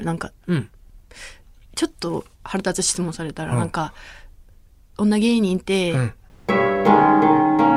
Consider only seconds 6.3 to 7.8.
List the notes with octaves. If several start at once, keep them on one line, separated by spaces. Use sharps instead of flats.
G2 C#5 E5
D#3 G#3 C#4
D#3
A#3 C#4